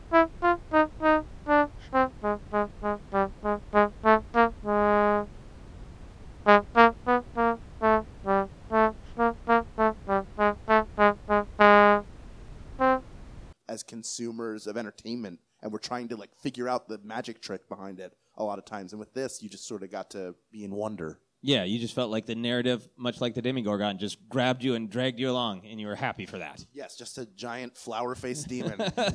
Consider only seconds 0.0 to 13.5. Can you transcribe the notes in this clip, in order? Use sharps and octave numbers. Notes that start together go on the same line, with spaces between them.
E4
F4
D#4
D#4
D4
C4
G#3
G#3
G#3
G3
G#3
G#3
A3
A#3
G#3
G#3
A#3
B3
A#3
A3
G3
A3
A#3
A#3
A3
G3
G#3
A3
G#3
G#3
G#3
C4